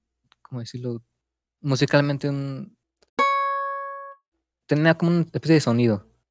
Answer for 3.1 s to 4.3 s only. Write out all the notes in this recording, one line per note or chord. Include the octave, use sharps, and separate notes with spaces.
C#5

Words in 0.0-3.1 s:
¿cómo decirlo? Musicalmente un,